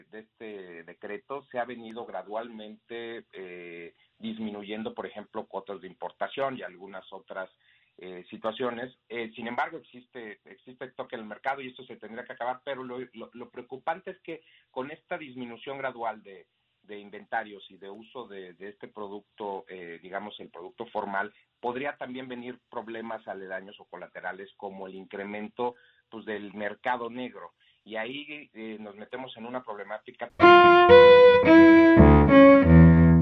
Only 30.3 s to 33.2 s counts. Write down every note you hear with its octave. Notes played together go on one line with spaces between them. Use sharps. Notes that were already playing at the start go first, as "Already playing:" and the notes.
F4
B4
E4
D2
C#4
E2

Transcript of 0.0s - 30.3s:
de este decreto se ha venido gradualmente eh, disminuyendo, por ejemplo, cuotas de importación y algunas otras eh, situaciones. sin embargo, existe existe toque en el mercado y esto se tendría que acabar, pero lo, preocupante es que con esta disminución gradual de de inventarios y de uso de, este producto, eh, digamos el producto formal, podría también venir problemas aledaños o colaterales como el incremento pues, del mercado negro. y ahí eh, nos metemos en una problemática